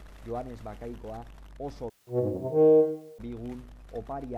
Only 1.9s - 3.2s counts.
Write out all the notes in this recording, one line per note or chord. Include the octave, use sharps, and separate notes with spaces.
B2
G#2
F#2
C3
D#3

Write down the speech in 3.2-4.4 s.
bigun, opari